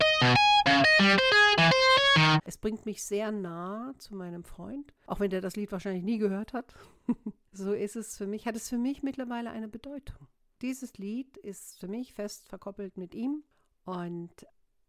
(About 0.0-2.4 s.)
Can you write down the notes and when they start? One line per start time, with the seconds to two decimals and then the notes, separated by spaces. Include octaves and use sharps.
0.01 D#5
0.22 B2
0.36 G#5
0.67 C#3
0.84 D#5
0.99 G3
1.18 C5
1.32 G#4
1.59 E3
1.72 C5
1.98 C#5
2.16 D#3